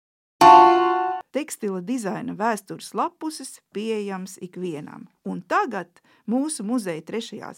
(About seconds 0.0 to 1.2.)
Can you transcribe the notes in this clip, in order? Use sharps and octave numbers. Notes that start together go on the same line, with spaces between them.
F4 F#4 A5